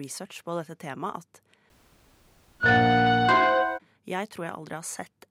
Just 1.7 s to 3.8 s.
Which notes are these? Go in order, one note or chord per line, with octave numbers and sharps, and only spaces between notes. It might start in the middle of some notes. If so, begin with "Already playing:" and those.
A#1 A#3 F#5 F#6 A6
E4 C5